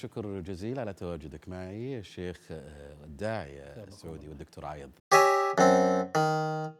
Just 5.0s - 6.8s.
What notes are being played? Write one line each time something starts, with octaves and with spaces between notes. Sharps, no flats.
G4 C#5 D#5 E5 G#5
F#2 C4
D#3